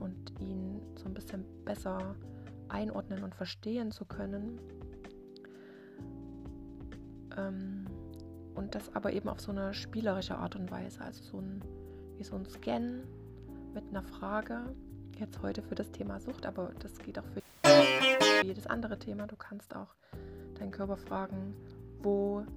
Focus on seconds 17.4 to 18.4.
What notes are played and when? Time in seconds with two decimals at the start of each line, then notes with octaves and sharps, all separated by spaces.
17.64 C#3 E4
17.79 C3
18.00 C4
18.20 G#3 D#4